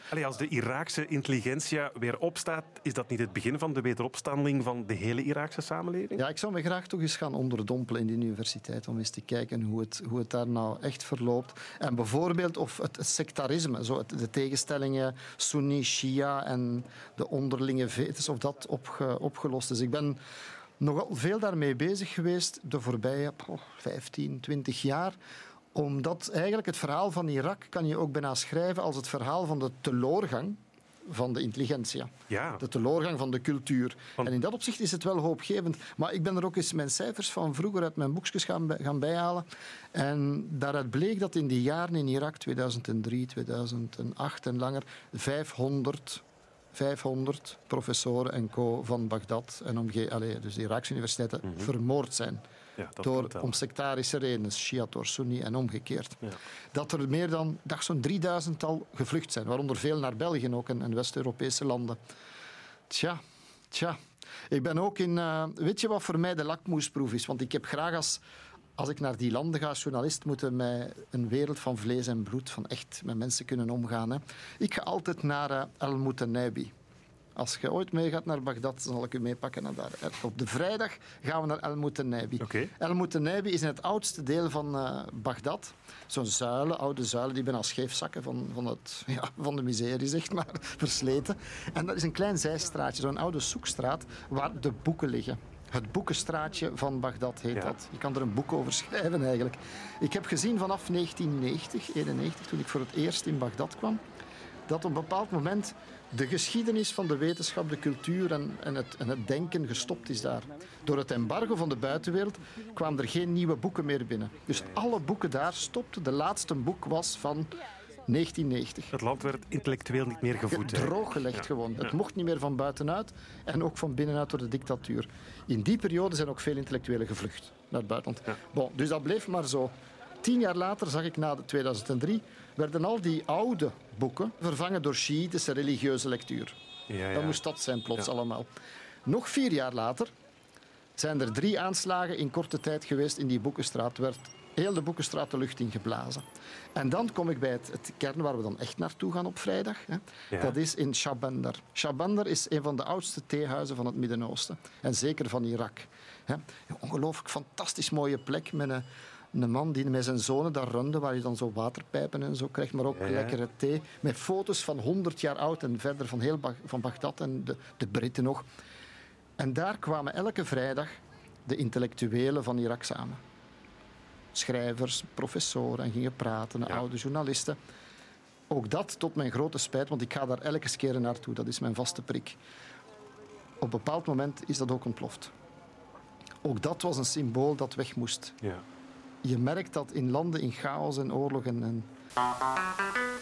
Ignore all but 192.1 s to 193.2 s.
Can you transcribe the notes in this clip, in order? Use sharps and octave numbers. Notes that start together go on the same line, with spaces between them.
B2
C3
F#3
G3
B3